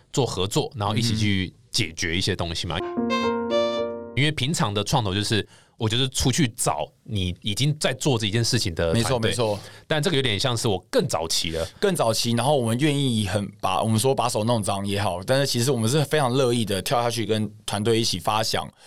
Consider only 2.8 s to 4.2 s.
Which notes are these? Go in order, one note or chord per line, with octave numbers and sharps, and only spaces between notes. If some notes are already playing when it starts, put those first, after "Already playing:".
Already playing: F4
A#3
C5
A#4
F4 D5
A#4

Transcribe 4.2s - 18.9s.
因为平常的创投就是。我就是出去找你已经在做这一件事情的，没错没错。但这个有点像是我更早期的，更早期。然后我们愿意很把我们说把手弄脏也好，但是其实我们是非常乐意的跳下去跟团队一起发想，